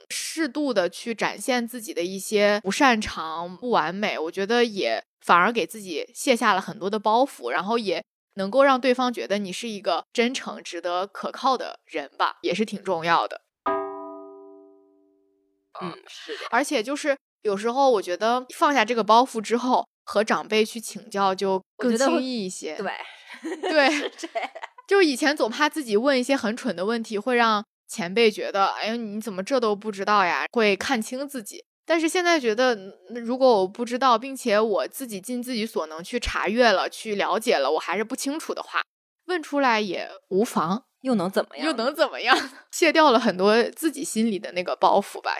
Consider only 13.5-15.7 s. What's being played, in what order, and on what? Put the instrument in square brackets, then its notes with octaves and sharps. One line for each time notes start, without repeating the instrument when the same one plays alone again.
[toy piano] D4 G4 E5 G5 B5 D#6